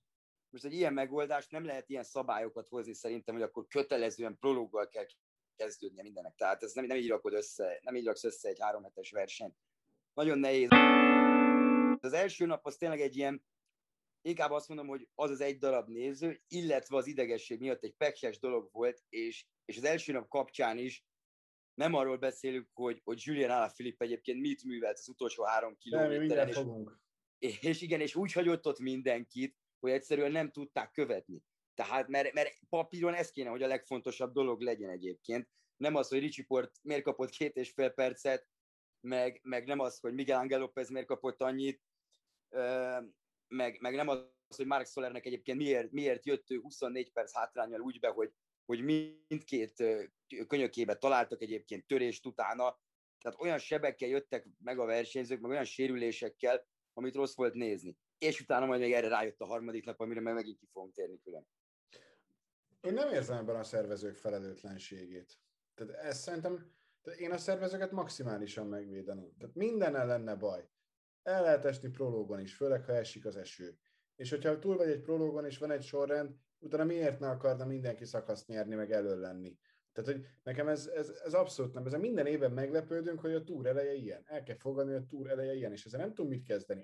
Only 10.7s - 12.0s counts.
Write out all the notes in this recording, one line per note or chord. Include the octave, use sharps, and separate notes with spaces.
B3 C#4 D4 A4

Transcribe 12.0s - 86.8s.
Az első nap az tényleg egy ilyen, inkább azt mondom, hogy az az egy darab néző, illetve az idegesség miatt egy pekses dolog volt, és, és az első nap kapcsán is nem arról beszélünk, hogy, hogy Julian Alaphilippe egyébként mit művelt az utolsó három kilométeren. És, és igen, és úgy hagyott ott mindenkit, hogy egyszerűen nem tudták követni. Tehát, mert, mert papíron ez kéne, hogy a legfontosabb dolog legyen egyébként. Nem az, hogy Ricsi Port miért kapott két és fél percet, meg, meg nem az, hogy Miguel Angel López miért kapott annyit, meg, meg nem az, hogy Mark Solernek egyébként miért, miért jött ő 24 perc hátrányal úgy be, hogy, hogy mindkét könyökébe találtak egyébként törést utána, tehát olyan sebekkel jöttek meg a versenyzők, meg olyan sérülésekkel, amit rossz volt nézni. És utána majd még erre rájött a harmadik nap, amire meg megint ki fogunk térni külön. Én nem érzem ebben a szervezők felelőtlenségét. Tehát ezt szerintem, tehát én a szervezőket maximálisan megvédeném. Tehát minden lenne baj. El lehet esni prológon is, főleg ha esik az eső. És hogyha túl vagy egy prológon és van egy sorrend, utána miért ne akarna mindenki szakaszt nyerni, meg elő lenni? Tehát, hogy nekem ez, ez, ez abszolút nem. Ezen minden évben meglepődünk, hogy a túr eleje ilyen. El kell fogadni, hogy a túr eleje ilyen, és ezzel nem tudunk mit kezdeni.